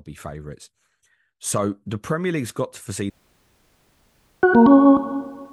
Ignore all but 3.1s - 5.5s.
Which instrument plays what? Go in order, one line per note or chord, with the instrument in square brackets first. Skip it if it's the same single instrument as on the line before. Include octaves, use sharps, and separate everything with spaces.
[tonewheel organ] F#4
A#3
C#4